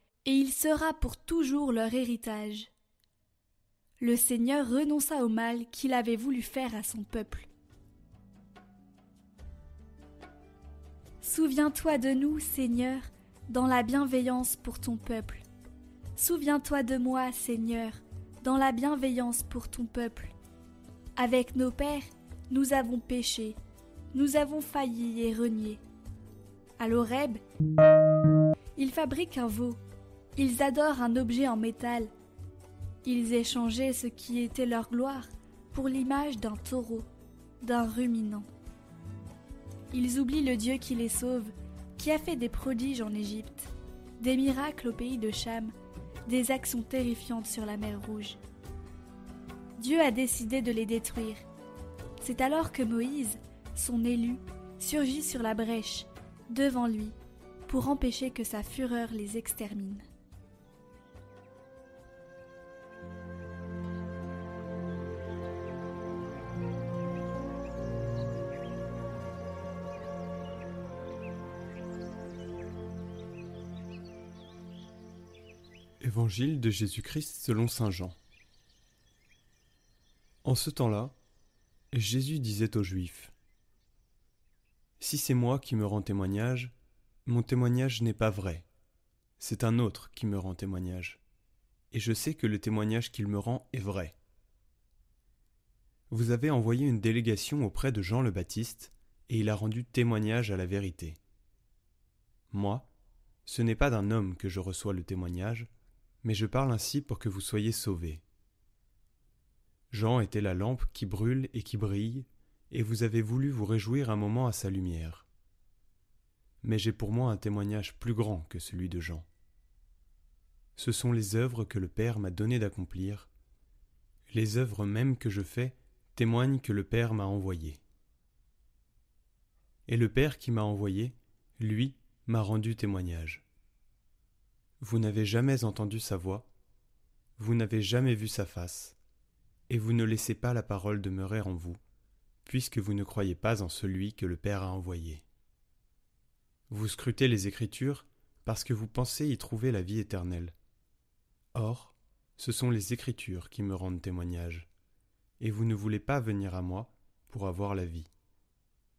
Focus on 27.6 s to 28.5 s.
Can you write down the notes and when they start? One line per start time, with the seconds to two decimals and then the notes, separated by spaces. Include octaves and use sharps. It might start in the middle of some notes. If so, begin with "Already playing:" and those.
Already playing: D#3
27.78 D#3 D#5
28.24 D#3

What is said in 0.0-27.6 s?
et il sera pour toujours leur héritage. Le Seigneur renonça au mal qu'il avait voulu faire à son peuple. Souviens-toi de nous, Seigneur, dans la bienveillance pour ton peuple. Souviens-toi de moi, Seigneur, dans la bienveillance pour ton peuple. Avec nos pères, nous avons péché, nous avons failli et renié. À l'Oreb,